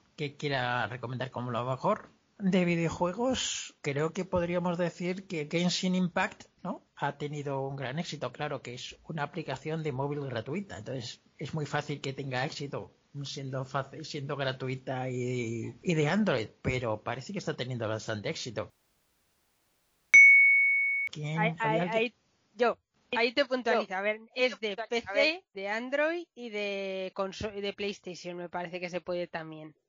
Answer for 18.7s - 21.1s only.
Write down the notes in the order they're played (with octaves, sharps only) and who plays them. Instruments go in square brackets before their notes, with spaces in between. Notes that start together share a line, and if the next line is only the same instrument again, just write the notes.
[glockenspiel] C#7